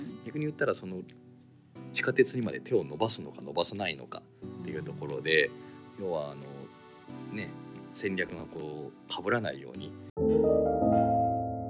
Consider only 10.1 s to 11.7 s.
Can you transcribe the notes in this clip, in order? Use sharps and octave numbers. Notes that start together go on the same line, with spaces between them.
D#2 D#3 A3 C4 A4
A#4
D#5
D5
F5
A2 A3 C4 D#5
F5
F5